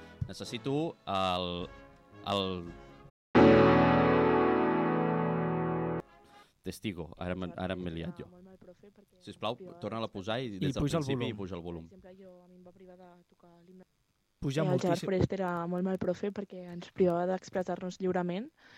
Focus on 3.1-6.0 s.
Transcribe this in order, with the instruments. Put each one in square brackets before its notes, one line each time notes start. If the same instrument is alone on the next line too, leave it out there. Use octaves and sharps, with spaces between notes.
[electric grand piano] E2 B2 E3 A3 C#4 D4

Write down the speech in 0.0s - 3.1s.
necessito el, el